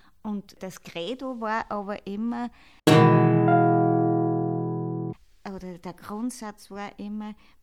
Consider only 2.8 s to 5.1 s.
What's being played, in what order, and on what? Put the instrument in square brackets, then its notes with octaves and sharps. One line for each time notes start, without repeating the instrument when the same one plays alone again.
[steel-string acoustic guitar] B2 E3 G#3 [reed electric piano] D#3 F#4
[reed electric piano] F5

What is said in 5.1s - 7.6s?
oder der Grundsatz war immer,